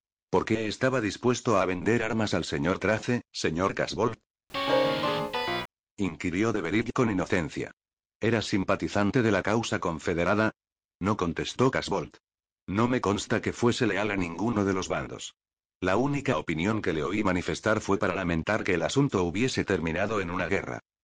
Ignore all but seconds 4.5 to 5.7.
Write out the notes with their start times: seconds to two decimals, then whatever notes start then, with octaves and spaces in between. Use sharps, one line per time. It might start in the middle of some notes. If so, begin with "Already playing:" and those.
4.55 C#4 F#4 G4
4.67 C#3 D#4 A#4 C5 D5 G#5
4.84 D#2 A2
5.03 D4 G#4 A5 C6
5.34 B3 B4 A5 B5
5.47 B1 F4